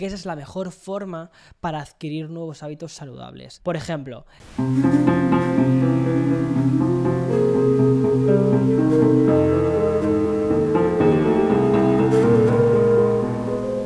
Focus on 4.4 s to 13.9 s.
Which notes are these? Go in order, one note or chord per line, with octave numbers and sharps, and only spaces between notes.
C3
C#4
F3
D4
F3 C#4
C4
F3
C4
C3 C#4 D4
E3
E3
E3
C3 C#4
D#4
F3
F4
F3 F#4
A#3 G#4
C3
C3
C3
G3
C3
A4
D#3
A#4
C3 A4
F2
E3
G#3
G#2 A4 A#4
G#2
D#2
F3
D#2 G#4
G4
A3 F#4
G4
C2 G#4
C2
C2 A4
A4
A#2 A#4
A4
C#2 A#4 B4
G#3
G#3
B2
G#3 B4
C5